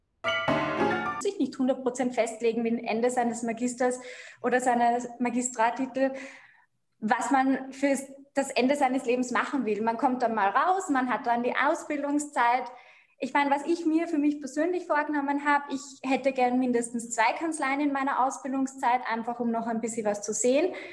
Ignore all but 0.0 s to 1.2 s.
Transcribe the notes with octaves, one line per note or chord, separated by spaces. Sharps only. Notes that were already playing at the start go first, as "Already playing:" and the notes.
E5 D6 F6 B6 C#7 F#7
D#2 D3 C#4 D#4 E5 C6
A2 F3 C#4 G#4
F#5 F6 A6
D6